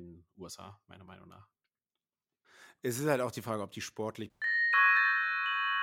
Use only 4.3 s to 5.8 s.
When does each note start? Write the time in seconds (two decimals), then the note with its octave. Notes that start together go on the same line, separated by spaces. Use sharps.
4.42 A6 A#6
4.73 C#6 E6 F#6 G#6 A#6 D#7
4.95 G6 A6
5.46 F#7